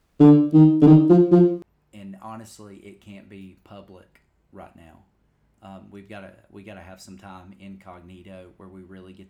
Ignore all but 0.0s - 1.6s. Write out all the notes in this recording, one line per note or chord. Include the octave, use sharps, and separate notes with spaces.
D3
D#3
D3
D#3
F3
F3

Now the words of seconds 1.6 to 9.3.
and honestly, it can't be public right now. Um, we've got to we got to have some time incognito where we really get